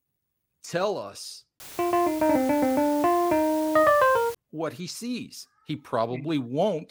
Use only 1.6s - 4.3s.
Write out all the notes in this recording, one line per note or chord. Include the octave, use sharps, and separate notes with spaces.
F4
F4
D#4
D#4
D4
C4
D4
C4
D4
F4
D#4
D#5
D5
C5
A#4